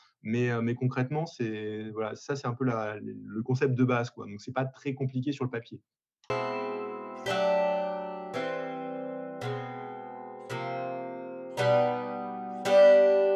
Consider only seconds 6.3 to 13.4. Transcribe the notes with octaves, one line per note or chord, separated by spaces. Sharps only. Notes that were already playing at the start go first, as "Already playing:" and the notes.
Already playing: B2 G#3 C4 E4
F#3 A3 D4 G4
E3 G3 C4
B2 G#3 C4
C3 F3 A#3
B2 G3 B3 D#4
G3 B3 D4 G4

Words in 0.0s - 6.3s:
Mais, mais concrètement c'est voilà ça c'est un peu la le concept de base. Quoi. Donc, ce n'est pas très compliqué sur le papier.